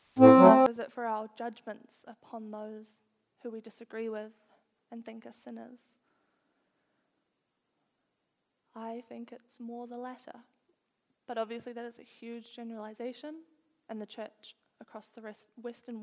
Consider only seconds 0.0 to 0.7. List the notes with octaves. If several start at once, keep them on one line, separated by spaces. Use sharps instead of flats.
A2 C4
F#3 A3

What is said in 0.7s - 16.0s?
is it for our judgments upon those who we disagree with and think are sinners? I think it's more the latter. But obviously, that is a huge generalization, and the church across the Western